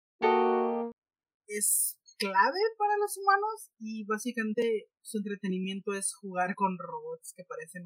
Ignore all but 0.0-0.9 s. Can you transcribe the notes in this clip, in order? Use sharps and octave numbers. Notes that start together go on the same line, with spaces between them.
A#3 F#4 G4 A4 D#5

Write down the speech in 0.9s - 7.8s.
es clave para los humanos y básicamente su entretenimiento es jugar con robots que parecen